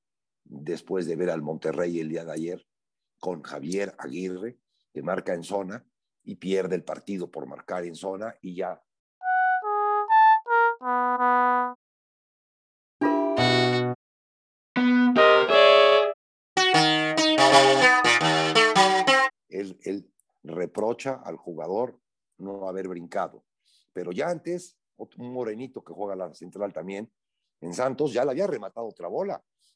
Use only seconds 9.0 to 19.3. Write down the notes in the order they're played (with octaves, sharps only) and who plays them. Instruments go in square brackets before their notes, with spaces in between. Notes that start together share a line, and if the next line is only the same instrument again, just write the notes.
[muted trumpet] F#5
G#4
A5
A#4
B3
B3
[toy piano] D4 F4 A#4 [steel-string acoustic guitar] E4 G4
[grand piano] B2 [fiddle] F#4
[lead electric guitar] B3
[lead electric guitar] G4 C5 [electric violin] A#4 [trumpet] D#5
[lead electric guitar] G#4 [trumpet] C#5 [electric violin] D5 E5
[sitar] F#4
D#3
D#4
C3
C3
B3
A#2
D#2
A3
F#3
C4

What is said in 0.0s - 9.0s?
Después de ver al Monterrey el día de ayer con Javier Aguirre, que marca en zona y pierde el partido por marcar en zona y ya